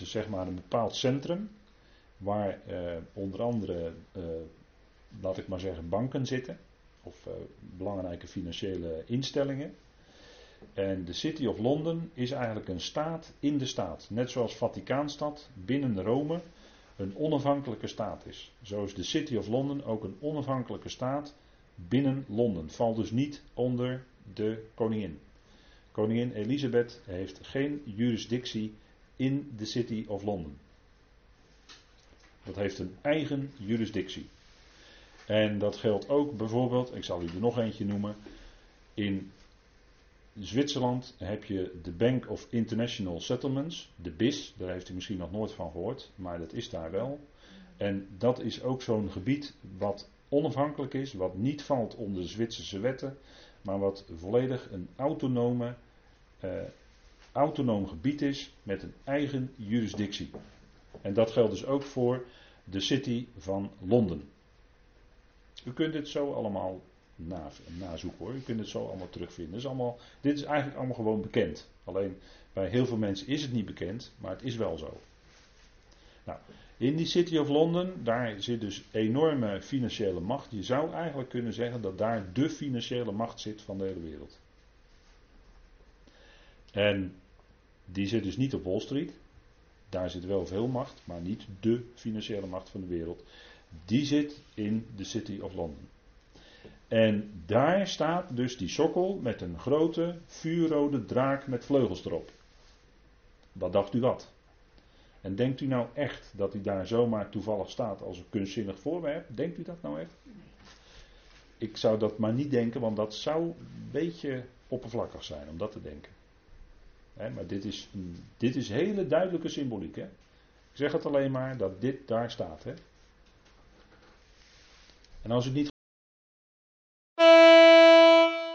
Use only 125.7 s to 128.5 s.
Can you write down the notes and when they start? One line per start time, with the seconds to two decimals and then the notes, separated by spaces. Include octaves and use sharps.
127.20 E4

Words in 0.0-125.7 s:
zeg maar een bepaald centrum. Waar eh, onder andere, eh, laat ik maar zeggen, banken zitten. Of eh, belangrijke financiële instellingen. En de City of London is eigenlijk een staat in de staat. Net zoals Vaticaanstad binnen Rome een onafhankelijke staat is. Zo is de City of London ook een onafhankelijke staat binnen Londen. Valt dus niet onder de koningin. Koningin Elisabeth heeft geen jurisdictie in de City of London. Dat heeft een eigen jurisdictie. En dat geldt ook bijvoorbeeld, ik zal u er nog eentje noemen, in Zwitserland heb je de Bank of International Settlements, de BIS, daar heeft u misschien nog nooit van gehoord, maar dat is daar wel. En dat is ook zo'n gebied wat onafhankelijk is, wat niet valt onder de Zwitserse wetten, maar wat volledig een autonome, eh, autonoom gebied is met een eigen jurisdictie. En dat geldt dus ook voor de City van Londen. U kunt dit zo allemaal na, nazoeken hoor. Je kunt het zo allemaal terugvinden. Is allemaal, dit is eigenlijk allemaal gewoon bekend. Alleen bij heel veel mensen is het niet bekend, maar het is wel zo. Nou, in die City of London, daar zit dus enorme financiële macht. Je zou eigenlijk kunnen zeggen dat daar de financiële macht zit van de hele wereld. En die zit dus niet op Wall Street. Daar zit wel veel macht, maar niet de financiële macht van de wereld. Die zit in de City of London. En daar staat dus die sokkel met een grote vuurrode draak met vleugels erop. Wat dacht u wat? En denkt u nou echt dat hij daar zomaar toevallig staat als een kunstzinnig voorwerp? Denkt u dat nou echt? Ik zou dat maar niet denken, want dat zou een beetje oppervlakkig zijn om dat te denken. maar dit is, dit is hele duidelijke symboliek. Hè? Ik zeg het alleen maar dat dit daar staat. Hè? En als u niet